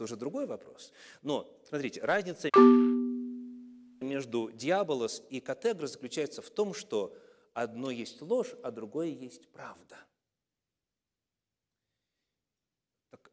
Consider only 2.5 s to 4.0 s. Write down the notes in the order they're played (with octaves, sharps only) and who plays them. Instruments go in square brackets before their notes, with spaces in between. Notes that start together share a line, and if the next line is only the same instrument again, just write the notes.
[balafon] B3 G4 D6